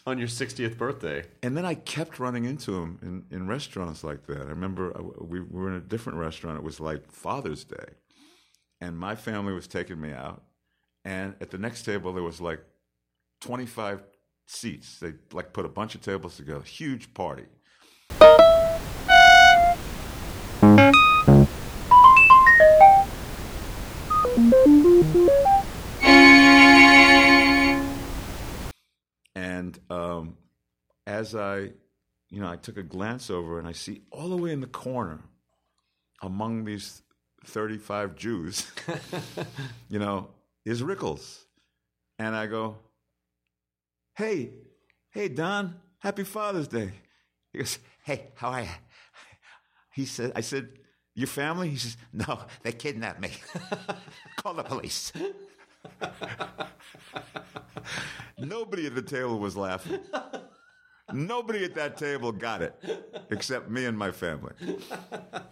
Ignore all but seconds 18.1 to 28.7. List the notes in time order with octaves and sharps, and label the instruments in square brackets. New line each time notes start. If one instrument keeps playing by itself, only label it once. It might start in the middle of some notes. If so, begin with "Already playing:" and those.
[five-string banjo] A#4 D#5
E5
[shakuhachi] F5 [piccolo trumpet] F#5
[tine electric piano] G#2
C#4
D#6
C#2
[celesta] B5
C6
E7
C6
A#6
D#5
G5
[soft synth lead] D#6
B4
A#3
C5
D4
F4
D#3
F4
C#5
G5
[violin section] C#4 F4 C#7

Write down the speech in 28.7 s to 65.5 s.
And um, as I, you know, I took a glance over and I see all the way in the corner among these 35 Jews, you know, is Rickles. And I go, hey, hey, Don, happy Father's Day. He goes, hey, how are you? He said, I said, your family? He says, no, they kidnapped me. Call the police. Nobody at the table was laughing. Nobody at that table got it except me and my family.